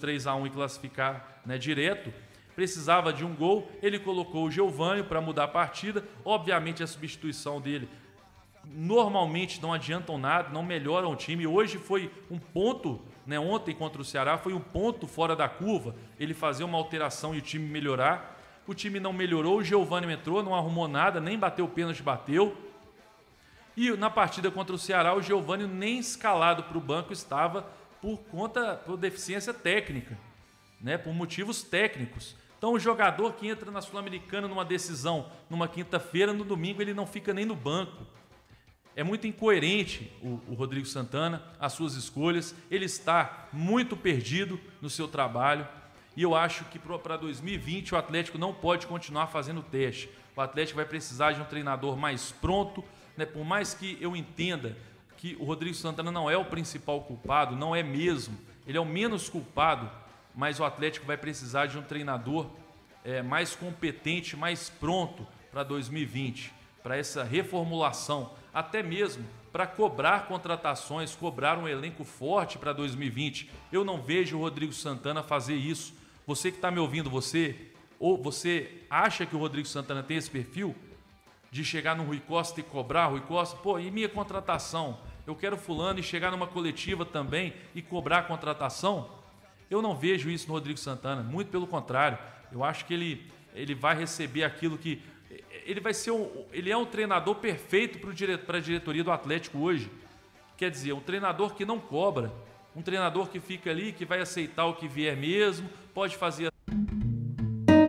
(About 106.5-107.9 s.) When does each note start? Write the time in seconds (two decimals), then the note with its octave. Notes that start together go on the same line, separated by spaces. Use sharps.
106.68 E3 G#3
106.88 F#3 G#3
107.01 A#2 D3
107.38 A2
107.68 D#4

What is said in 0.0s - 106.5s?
3 a 1 e classificar né, direto precisava de um gol, ele colocou o Giovani para mudar a partida. Obviamente a substituição dele normalmente não adiantam nada, não melhoram o time. Hoje foi um ponto, né, ontem contra o Ceará foi um ponto fora da curva, ele fazer uma alteração e o time melhorar. O time não melhorou, o Giovani entrou, não arrumou nada, nem bateu o pênalti, bateu. E na partida contra o Ceará, o Giovani nem escalado para o banco estava por conta por deficiência técnica, né, por motivos técnicos. Então, o jogador que entra na Sul-Americana numa decisão numa quinta-feira, no domingo ele não fica nem no banco. É muito incoerente o, o, Rodrigo Santana, as suas escolhas. Ele está muito perdido no seu trabalho. E eu acho que para 2020 o Atlético não pode continuar fazendo teste. O Atlético vai precisar de um treinador mais pronto. Né? Por mais que eu entenda que o Rodrigo Santana não é o principal culpado, não é mesmo. Ele é o menos culpado mas o Atlético vai precisar de um treinador é, mais competente, mais pronto para 2020, para essa reformulação, até mesmo para cobrar contratações, cobrar um elenco forte para 2020. Eu não vejo o Rodrigo Santana fazer isso. Você que está me ouvindo, você ou você acha que o Rodrigo Santana tem esse perfil de chegar no Rui Costa e cobrar Rui Costa? Pô, e minha contratação? Eu quero fulano e chegar numa coletiva também e cobrar a contratação? Eu não vejo isso no Rodrigo Santana, muito pelo contrário. Eu acho que ele, ele vai receber aquilo que. Ele vai ser um, ele é um treinador perfeito para a diretoria do Atlético hoje. Quer dizer, um treinador que não cobra, um treinador que fica ali, que vai aceitar o que vier mesmo, pode fazer a